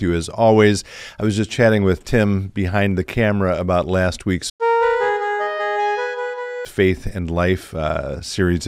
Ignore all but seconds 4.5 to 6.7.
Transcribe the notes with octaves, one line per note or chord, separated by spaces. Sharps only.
A#4
B4
G#4
G#4
D#5
G#4
G#5
B4
B4
B4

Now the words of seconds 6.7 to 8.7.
Faith and Life uh, series